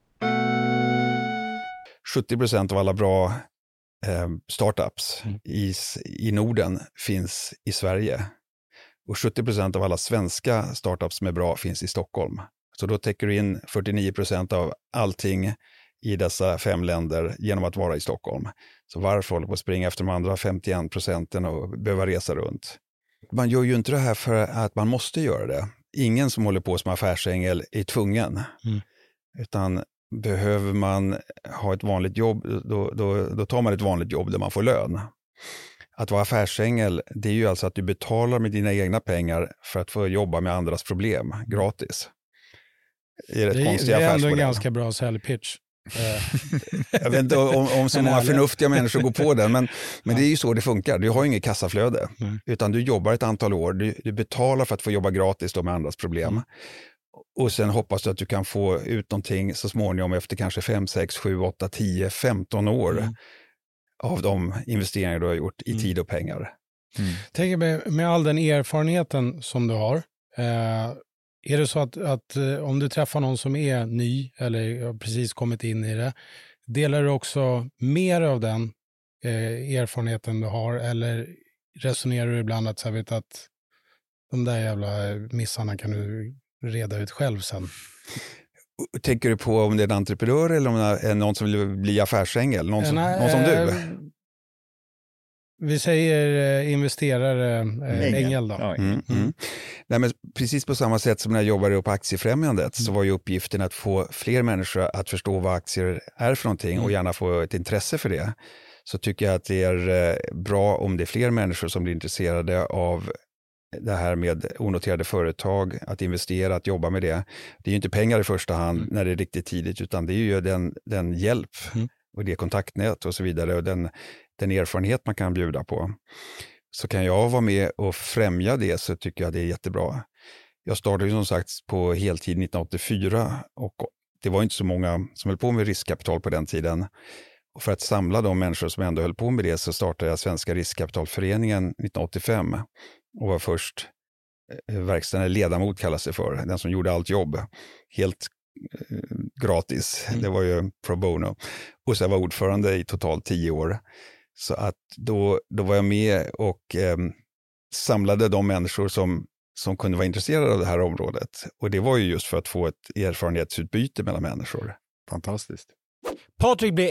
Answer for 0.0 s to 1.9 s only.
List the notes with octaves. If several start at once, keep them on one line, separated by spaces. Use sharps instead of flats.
B2 A3 F#5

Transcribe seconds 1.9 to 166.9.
70 procent av alla bra eh, startups mm. i, i Norden finns i Sverige. Och 70 procent av alla svenska startups som är bra finns i Stockholm. Så då täcker du in 49 procent av allting i dessa fem länder genom att vara i Stockholm. Så varför hålla på att springa efter de andra 51 procenten och behöva resa runt? Man gör ju inte det här för att man måste göra det. Ingen som håller på som affärsängel är tvungen. Mm. Utan behöver man ha ett vanligt jobb, då, då, då tar man ett vanligt jobb där man får lön. Att vara affärsängel, det är ju alltså att du betalar med dina egna pengar för att få jobba med andras problem gratis. Det är, det, det är ändå en ganska bra säljpitch. Jag vet inte om, om så många förnuftiga människor går på den, men, men det är ju så det funkar. Du har ju inget kassaflöde, Mm. utan du jobbar ett antal år. Du, du betalar för att få jobba gratis då med andras problem. Mm. Och sen hoppas du att du kan få ut någonting så småningom efter kanske 5, 6, 7, 8, 10, 15 år Mm. av de investeringar du har gjort i tid och pengar. Tänk med, med all den erfarenheten som du har, eh, är det så att, att eh, om du träffar någon som är ny eller precis kommit in i det, delar du också mer av den eh, erfarenheten du har eller resonerar du ibland att, så vet, att de där jävla missarna kan du reda ut själv sen? Tänker du på om det är en entreprenör eller om det är någon som vill bli affärsängel? Någon som, Nej, någon som eh, du? Vi säger eh, investerare, eh, ängel då. Ja, Mm, mm. Nej, men precis på samma sätt som när jag jobbade på Aktiefrämjandet så var ju uppgiften att få fler människor att förstå vad aktier är för någonting och gärna få ett intresse för det. Så tycker jag att det är eh, bra om det är fler människor som blir intresserade av det här med onoterade företag, att investera, att jobba med det. Det är ju inte pengar i första hand när det är riktigt tidigt, utan det är ju den, den hjälp Mm. och det kontaktnät och så vidare och den, den erfarenhet man kan bjuda på. Så kan jag vara med och främja det så tycker jag det är jättebra. Jag startade ju som sagt på heltid 1984 och det var inte så många som höll på med riskkapital på den tiden. Och för att samla de människor som ändå höll på med det så startade jag Svenska riskkapitalföreningen 1985 och var först eh, verkställande ledamot kallas det för, den som gjorde allt jobb. Helt eh, gratis, det var ju pro bono. Och sen var jag ordförande i totalt tio år. Så att då, då var jag med och eh, samlade de människor som, som kunde vara intresserade av det här området. Och det var ju just för att få ett erfarenhetsutbyte mellan människor. Fantastiskt. Patrik B.